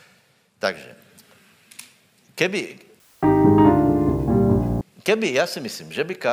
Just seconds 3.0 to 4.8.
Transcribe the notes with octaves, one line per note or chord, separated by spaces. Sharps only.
G#1 D#4 G4
G#2 D#3 G#3
D#4
D2 D4 F4
D3 G#3
C2
A#2 G3
A#1